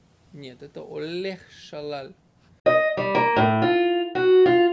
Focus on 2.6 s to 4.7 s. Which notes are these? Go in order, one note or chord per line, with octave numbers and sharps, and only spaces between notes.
D#5
G3
A#3
A2
F4
F#4
F4